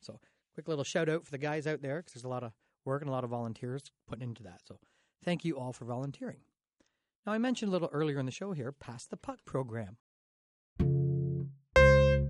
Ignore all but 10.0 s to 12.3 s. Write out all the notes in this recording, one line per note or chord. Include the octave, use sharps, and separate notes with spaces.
F2 C#3
C#2 C5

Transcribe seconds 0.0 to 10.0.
So quick little shout out for the guys out there because there's a lot of work and a lot of volunteers putting into that. So thank you all for volunteering. Now, I mentioned a little earlier in the show here, Pass the Puck program.